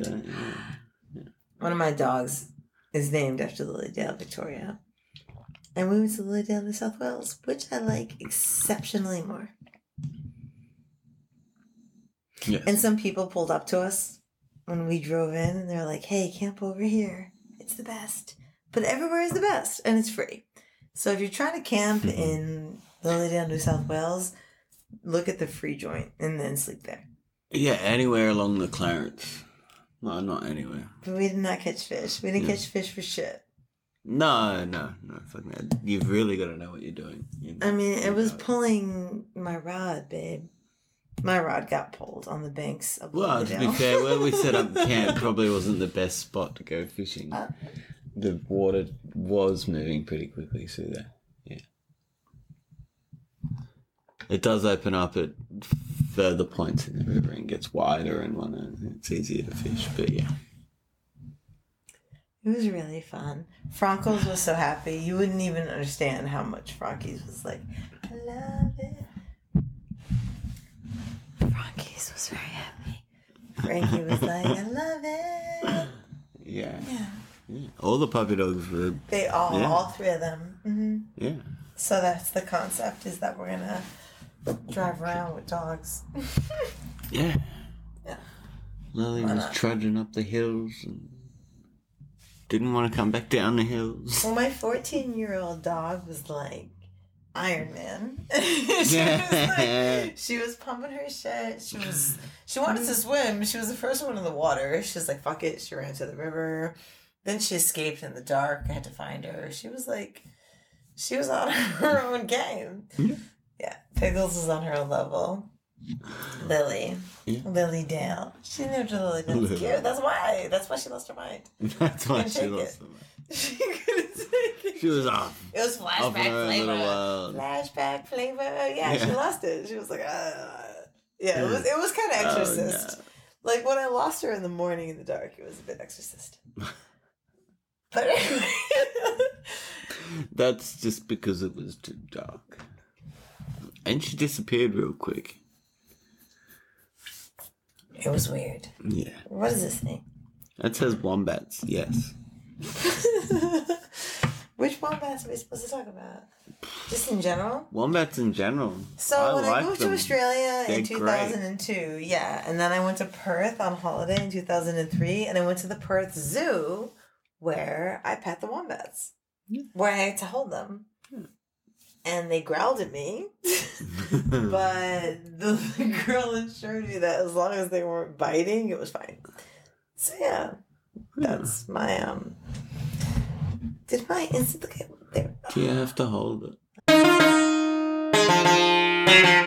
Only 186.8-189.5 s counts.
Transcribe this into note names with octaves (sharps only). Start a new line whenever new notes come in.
D#4
F4
D#4
G#3
F3
F3
F#3
F3